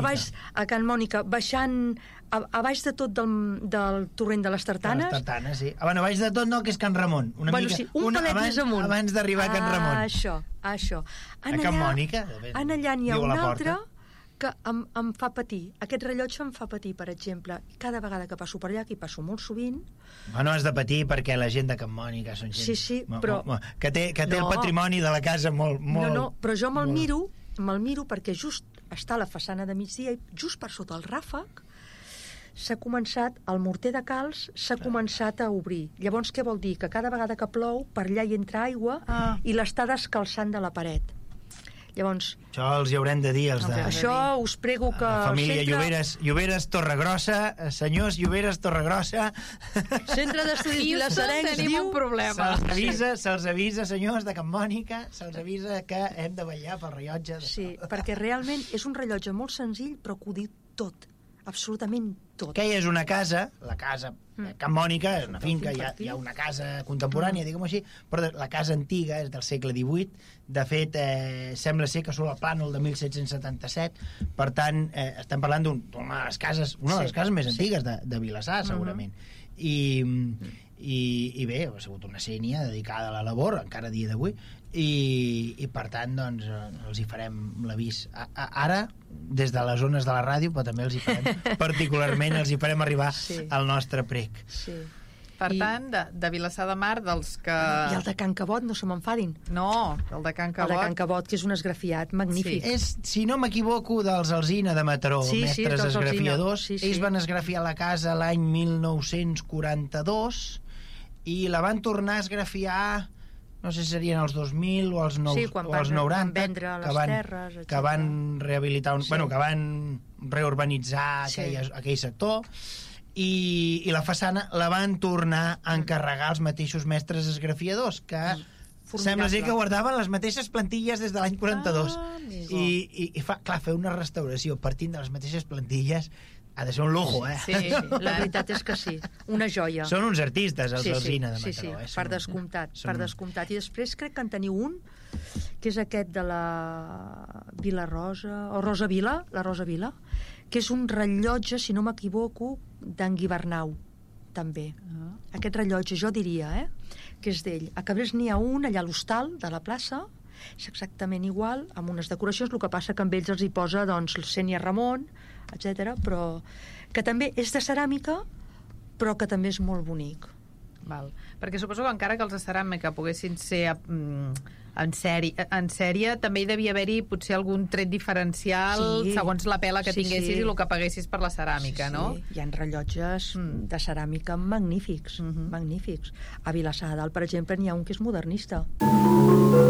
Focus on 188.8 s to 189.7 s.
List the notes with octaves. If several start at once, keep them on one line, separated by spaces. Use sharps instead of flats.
C#2 D#4
F4
C#3
F#4
C#3 B4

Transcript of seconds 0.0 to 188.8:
a baix, a Can Mònica, baixant a, a baix de tot del, del torrent de les Tartanes, Les tartanes, sí. Ah, bueno, baix de tot no, que és Can Ramon. Una bueno, mica, sí, un palet abans, més amunt. Abans d'arribar a Can Ramon. Ah, això, això. A Can Mònica, En allà n'hi ha a un la porta. Que em, em fa patir. Aquest rellotge em fa patir, per exemple. Cada vegada que passo per allà, que hi passo molt sovint, Bueno, has de patir perquè la gent de Can Mònica són gent... Sí, sí, però- que té, que té No. el patrimoni de la casa molt... molt no, no, però jo me'l molt- miro, me'l miro perquè just està a la façana de migdia i just per sota el ràfec s'ha començat, el morter de calç s'ha començat a obrir. Llavors, què vol dir? Que cada vegada que plou, per allà hi entra aigua Ah. i l'està descalçant de la paret. Llavors, Això els hi haurem de dir, els de... Això us prego que... la família centre- Lloberes, Lloberes Torregrossa, eh, senyors Lloberes Torregrossa... Centre d'Estudis Vilassarencs tenim diu... un problema. Se'ls avisa, se'ls avisa, senyors de Can Mònica, se'ls avisa que hem de ballar pel rellotge. De... Sí, perquè realment és un rellotge molt senzill, però que ho diu tot, absolutament tot. Aquella és una casa, la casa Mm. Can Mònica, és una finca, hi ha, hi ha una casa contemporània, diguem-ho així, però la casa antiga és del segle XVIII, de fet, eh, sembla ser que surt el plànol de 1777, per tant, eh, estem parlant d'un- d'una de les cases, una de les Sí, cases més sí. antigues de, de Vilassar, segurament. I, i, i bé, ha sigut una sènia dedicada a la labor, encara a dia d'avui i, i per tant doncs eh, els hi farem l'avís ara des de les zones de la ràdio però també els hi farem particularment els hi farem arribar Sí. al nostre prec Sí. Per I- tant, de, de Vilassar de Mar, dels que... I el de Can Cabot, no se m'enfadin. No, el de Can El de Can Cabot. Cabot, que és un esgrafiat magnífic. és, si no m'equivoco, dels Alzina de Mataró, Sí, sí, mestres Alsina. esgrafiadors. Sí, sí. Ells van esgrafiar la casa l'any 1942 i la van tornar a esgrafiar no sé si serien els 2000 o els, nous, Sí, quan o els van 90 vendre les que van, terres, que van rehabilitar un, Sí. bueno, que van reurbanitzar Sí. aquell, aquell sector i, i la façana la van tornar a encarregar els mateixos mestres esgrafiadors que Formidable. sembla ser que guardaven les mateixes plantilles des de l'any 42 Ah. I, i, i fa, clar, fer una restauració partint de les mateixes plantilles ha de ser un lujo, eh? Sí, La veritat és que sí, una joia. Són uns artistes, els sí, sí, sí, Alzina de sí, Mataró. sí, eh? per Són- descomptat, són per descomptat. I després crec que en teniu un, que és aquest de la Vila Rosa, o Rosa Vila, la Rosa Vila, que és un rellotge, si no m'equivoco, d'en Guibernau, també. Ah. Aquest rellotge, jo diria, eh, que és d'ell. A Cabrés n'hi ha un allà a l'hostal de la plaça, és exactament igual, amb unes decoracions, el que passa que amb ells els hi posa doncs, el Sènia Ramon, etc però que també és de ceràmica, però que també és molt bonic. Val. Perquè suposo que encara que els de ceràmica poguessin ser mm, en, sèrie, en sèrie, també hi devia haver-hi potser algun tret diferencial Sí. segons la pela que Sí, tinguessis sí. i el que paguessis per la ceràmica, sí, no? Sí. Hi ha rellotges Mm. de ceràmica magnífics, Mhm. magnífics. A Vilassar de Dalt, per exemple, n'hi ha un que és modernista.